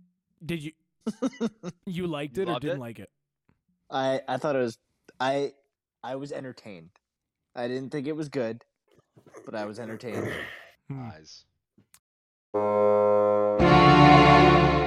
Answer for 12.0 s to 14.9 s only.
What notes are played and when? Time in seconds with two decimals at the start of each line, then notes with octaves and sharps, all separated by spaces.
12.55 G#2
13.60 C#2 D3 F3 F4 F#4
14.07 F2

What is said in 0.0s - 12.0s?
did you you liked You it or didn't it? like it? I I thought it was I I was entertained. I didn't think it was good, but I was entertained. Eyes.